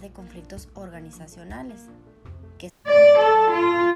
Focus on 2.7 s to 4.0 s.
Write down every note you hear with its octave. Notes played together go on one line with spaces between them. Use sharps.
D5
A4
F4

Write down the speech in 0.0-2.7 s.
de conflictos organizacionales, que